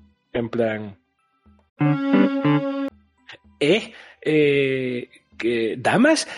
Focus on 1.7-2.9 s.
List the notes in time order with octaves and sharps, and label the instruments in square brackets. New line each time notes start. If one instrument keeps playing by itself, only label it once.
[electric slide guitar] D3 [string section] C#4
[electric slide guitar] G3 B3 D4
[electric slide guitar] D3 [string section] C#4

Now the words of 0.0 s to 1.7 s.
En plan.